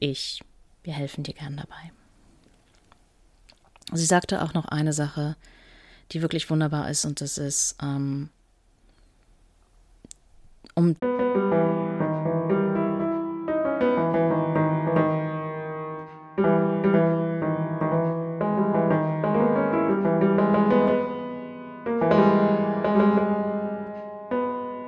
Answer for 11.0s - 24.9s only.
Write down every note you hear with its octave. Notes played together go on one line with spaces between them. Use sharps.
B3
B3
G3
E3
D#3
E3
G3
E4
E4
D#4
C#4
B3
E3
E3
D#3
D#3
E3
D#3
G3
E3
G3
E3
D#3
D#3
E3
G#3
G3
E3
D#3
G#3
A#3
B3
C#4
E4
G3
E3
G3
G#3
G#3
B3
B3
A#3
E3
G#3
G3
G#3
G3
G#3
G#3
B3